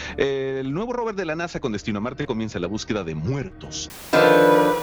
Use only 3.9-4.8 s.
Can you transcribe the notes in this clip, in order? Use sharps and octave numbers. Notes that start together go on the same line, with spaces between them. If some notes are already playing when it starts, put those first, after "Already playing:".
D3 D#3 F3 B4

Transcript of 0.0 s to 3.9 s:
el nuevo rover de la NASA con destino a Marte comienza la búsqueda de muertos